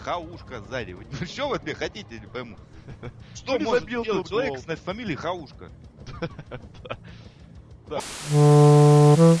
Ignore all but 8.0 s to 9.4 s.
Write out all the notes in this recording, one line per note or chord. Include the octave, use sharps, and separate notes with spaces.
D3
E3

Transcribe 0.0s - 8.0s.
Хаушка сзади. Вы, что вы от меня хотите, не пойму. Что может сделать человек с фамилией Хаушка? Да.